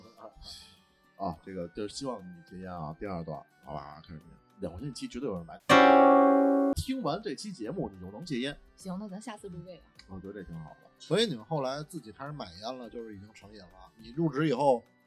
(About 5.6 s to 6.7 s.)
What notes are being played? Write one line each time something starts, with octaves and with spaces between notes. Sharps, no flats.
C#4 E4 F#4 G4 C5 D5